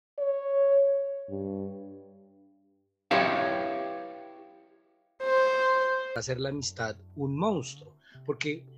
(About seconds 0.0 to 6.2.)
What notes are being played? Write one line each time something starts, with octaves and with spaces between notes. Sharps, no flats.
C#5
G2
E4 G4 B4 C#5 E5 F5
C5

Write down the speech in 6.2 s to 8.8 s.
a ser la amistad un monstruo, porque